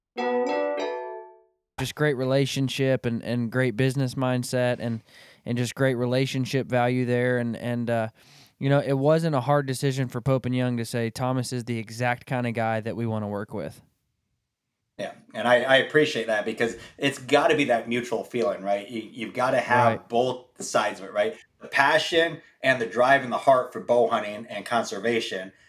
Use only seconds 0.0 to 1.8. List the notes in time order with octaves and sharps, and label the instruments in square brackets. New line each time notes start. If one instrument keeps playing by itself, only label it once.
[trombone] B3 [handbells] F#4 B4 F#5 A5
[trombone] D4 [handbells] F#4 B4 F#5 A5
[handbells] F#4 A4 E5 A5